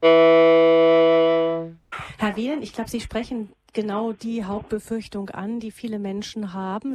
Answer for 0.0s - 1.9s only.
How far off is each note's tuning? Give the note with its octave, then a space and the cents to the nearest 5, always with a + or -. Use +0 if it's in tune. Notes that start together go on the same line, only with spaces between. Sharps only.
E3 +0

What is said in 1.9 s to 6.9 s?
Herr Wehlen, ich glaube, Sie sprechen genau die Hauptbefürchtung an, die viele Menschen haben.